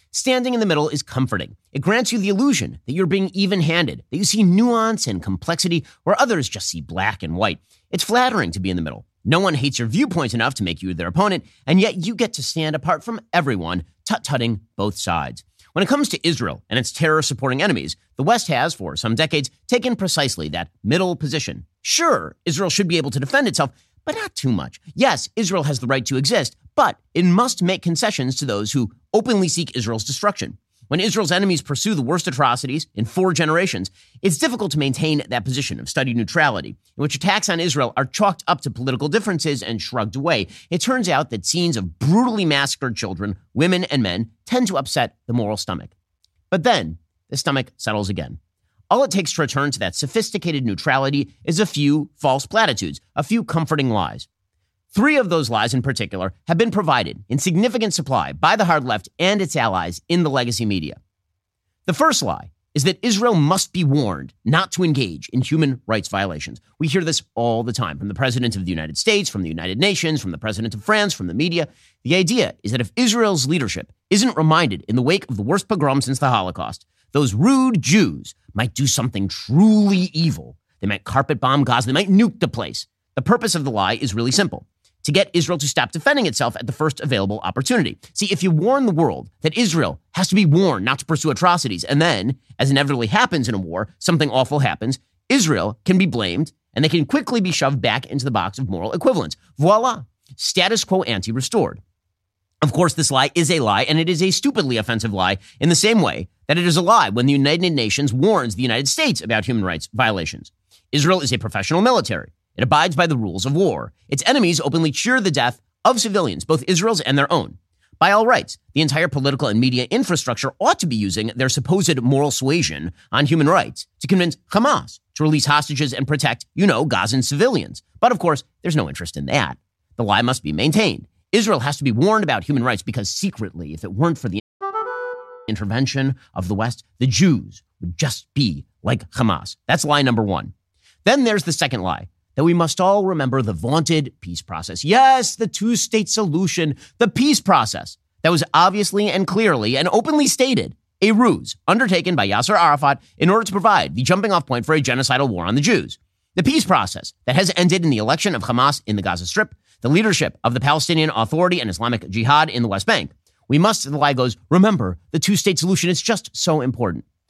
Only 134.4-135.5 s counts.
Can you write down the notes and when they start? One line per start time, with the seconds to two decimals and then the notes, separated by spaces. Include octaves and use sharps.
134.62 G4
134.74 A4
134.86 B4